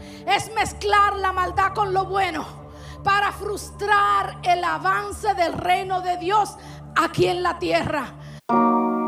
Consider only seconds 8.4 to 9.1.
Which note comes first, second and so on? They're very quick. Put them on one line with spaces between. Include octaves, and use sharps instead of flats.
A#3 F#3 D#4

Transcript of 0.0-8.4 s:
es mezclar la maldad con lo bueno para frustrar el avance del reino de Dios aquí en la tierra.